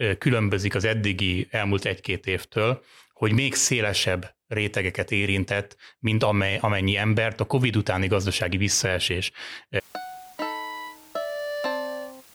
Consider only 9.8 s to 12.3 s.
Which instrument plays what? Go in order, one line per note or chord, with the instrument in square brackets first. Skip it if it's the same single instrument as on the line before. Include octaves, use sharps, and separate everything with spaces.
[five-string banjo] F#5
[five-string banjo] D#4 A4 [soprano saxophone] B5
[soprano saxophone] D5 [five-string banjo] E5
[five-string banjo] C4 A5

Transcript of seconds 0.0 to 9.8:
különbözik az eddigi elmúlt egy-két évtől, hogy még szélesebb rétegeket érintett, mint amely, amennyi embert a COVID utáni gazdasági visszaesés